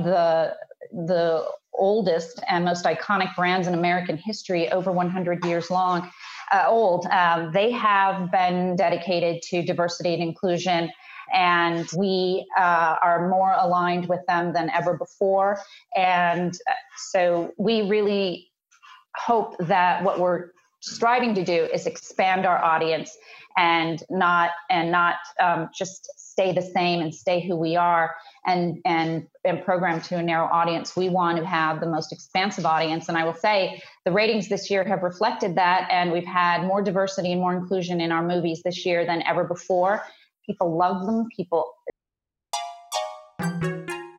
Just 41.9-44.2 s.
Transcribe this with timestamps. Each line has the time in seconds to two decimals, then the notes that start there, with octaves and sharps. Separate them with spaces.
42.53 F5 G#5 A#5 B5 D6
42.92 D#5 F#5 G#5 A#5 C#6 D6
43.39 E3 F3 G4 G6
43.61 E3 F#4 C#5
43.88 F4 G#5 A#5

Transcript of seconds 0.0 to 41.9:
the the oldest and most iconic brands in American history, over 100 years long, uh, old. Um, they have been dedicated to diversity and inclusion and we uh, are more aligned with them than ever before. And uh, so we really hope that what we're striving to do is expand our audience and not and not um, just stay the same and stay who we are and and and program to a narrow audience. We want to have the most expansive audience. And i will say the ratings this year have reflected that. And we've had more diversity and more inclusion in our movies this year than ever before people love them people